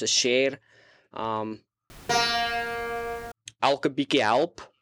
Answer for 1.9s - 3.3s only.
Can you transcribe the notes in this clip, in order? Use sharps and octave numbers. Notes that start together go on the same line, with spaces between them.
A#3